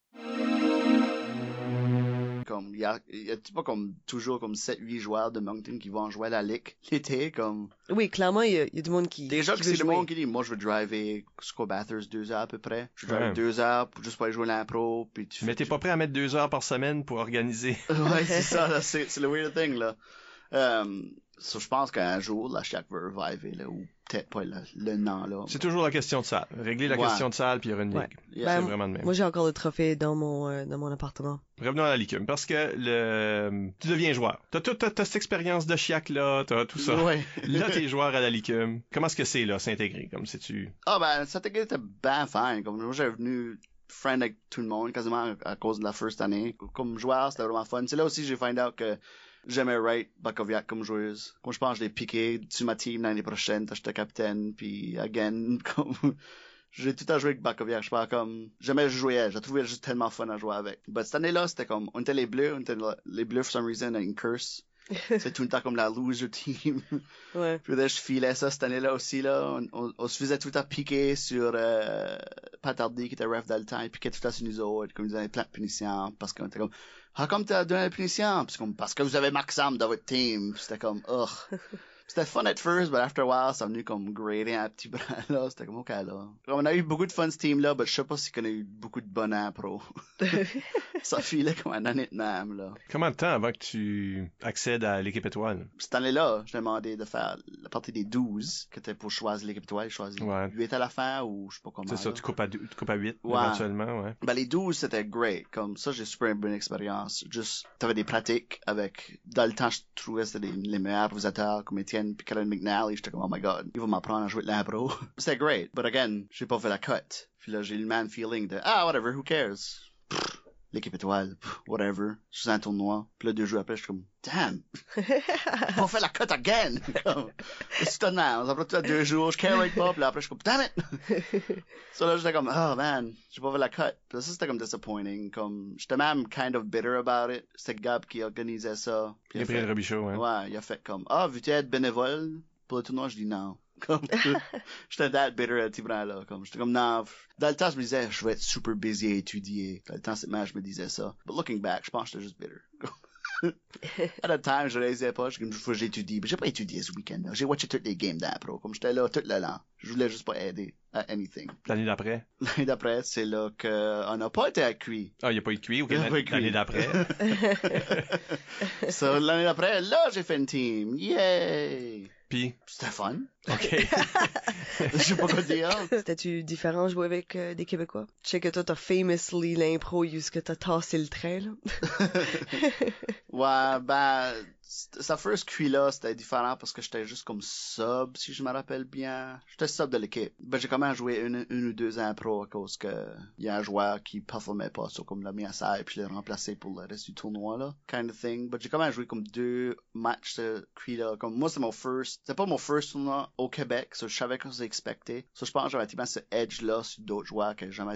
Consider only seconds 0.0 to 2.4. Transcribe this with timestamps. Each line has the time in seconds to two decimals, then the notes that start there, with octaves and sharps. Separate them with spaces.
0.11 A#3 C4 D#4 E6
1.19 B2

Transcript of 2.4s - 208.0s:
Comme, il y a, il y a pas comme, toujours comme 7-8 joueurs de Moncton qui vont jouer à la ligue l'été, comme. Oui, clairement, il y, a- il y a du monde qui. Déjà qui que c'est le monde qui dit, moi je veux driver, quoi, Bathurst, deux heures à peu près. Je veux Ouais. driver deux heures pour juste pour aller jouer à l'impro, puis tu Mais t'es pas prêt à mettre deux heures par semaine pour organiser. ouais, c'est ça, là, c'est, c'est le weird thing, là. Euh, so, je pense qu'un jour, la Shack va reviver, là, ou peut-être pas le, le nom, là. C'est toujours la question de salle. Régler la Ouais. question de salle, puis il y aura une Ouais. ligue. Yeah. C'est Ben, vraiment de même. Moi, j'ai encore le trophée dans mon euh, dans mon appartement. Revenons à la licume, parce que le tu deviens joueur. T'as toute t'as, t'as cette expérience de chiac là, t'as tout ça. Ouais. Là, t'es joueur à la licume. Comment est-ce que c'est là, s'intégrer? Comme si tu Ah ben, ça était bien fine. Comme moi, j'avais venu friend avec tout le monde, quasiment à cause de la first année. Comme joueur, c'était vraiment fun. C'est là aussi que j'ai find out que j'aimais Wright Bakoviak comme joueuse. Comme je pense je l'ai piqué sur ma team l'année prochaine, j'étais capitaine, puis again, comme... J'ai tout à jouer avec Bakoviak, je pas, comme, jamais je jouais, j'ai trouvé juste tellement fun à jouer avec. But cette année-là, c'était comme, on était les bleus, on était les bleus for some reason, une curse. C'est tout le temps comme la loser team. Ouais. Puis là, je filais ça cette année-là aussi, là. On, on, on se faisait tout à piquer sur euh, Patardi, qui était ref dans le temps. Il piquait tout à sur nous autres, comme ils avaient plein de punitions. Parce qu'on était comme, ah, comme t'as donné la punition? Puis c'est comme, parce que vous avez Maxam dans votre team. C'était comme, ugh. C'était fun at first, but after a while, ça a venu comme grading un petit brin, là. C'était comme, ok, là. On a eu beaucoup de fun ce team-là, mais je sais pas si qu'on a eu beaucoup de bonheur pro. ça filait comme un année de même, là. Combien de temps avant que tu accèdes à l'équipe étoile? Cette année-là, je demandé de faire la partie des 12, qui était pour choisir l'équipe étoile, choisir Ouais. 8 à la fin, ou je sais pas comment. C'est ça, tu coupes à deux- tu coupes à 8 Ouais. éventuellement, ouais. Ben, les 12, c'était great. Comme ça, j'ai super bonne expérience. Juste, t'avais des pratiques avec, dans le temps, je trouvais que c'était les meilleurs improvisateurs, comme Étienne puis Karen McNally. J'étais comme, oh my god, ils vont m'apprendre à jouer de l'impro. c'était great. But again, fait la cut. J'ai eu le man feeling de, ah, whatever, who cares? L'équipe étoile, pff, whatever. Je suis un tournoi. Puis là, deux jours après, je suis comme, damn! on fait la cut again! Comme, C'est étonnant. Ça prend tout à deux jours, je carry pas, puis là, après, je suis comme, damn it! so là, j'étais comme, oh man, j'ai pas fait la cut. Puis là, ça, c'était comme disappointing. Comme, j'étais même kind of bitter about it. C'était Gab qui organisait ça. Puis il a Gabriel fait, Robichaud, ouais. ouais, il a fait comme, ah, veux-tu être bénévole pour le tournoi? Je dis non. Comme, j'étais that bitter à Tibran, là. Comme, j'étais comme, non. Dans le temps, je me disais, je vais être super busy à étudier. Dans le temps, c'est je me disais ça. But looking back, je pense que j'étais juste bitter. à the time, je réalisais pas, je, faut que j'étudie. Mais j'ai pas étudié ce week-end-là. J'ai watché toutes les games d'impro. Comme j'étais là tout le long. Je voulais juste pas aider à anything. L'année d'après? L'année d'après, c'est là que on n'a pas été accueillis. Ah, il n'y a pas eu de cuit, ok, Il y a l'année pas eu de l'année cuit. d'après? so, l'année d'après, là, j'ai fait une team. Yay! Puis, C'était fun. ok. Je sais pas quoi dire. C'était-tu différent de jouer avec euh, des Québécois? Je sais que toi, t'as famously l'impro jusque t'as tassé le trait, là? Ouais, ben, sa first cuit là, c'était différent parce que j'étais juste comme sub, si je me rappelle bien. J'étais sub de l'équipe. Ben, j'ai quand même joué une, une ou deux impro à cause que y a un joueur qui performait pas, sur comme l'a mis à ça et puis je l'ai remplacé pour le reste du tournoi, là. Kind of thing. Ben, j'ai quand même joué comme deux matchs de cuit là. Comme moi, c'est mon first, c'était pas mon first tournoi au Québec, so je savais qu'on s'expectait. So, je pense que j'avais été ce edge là sur d'autres joueurs que j'ai jamais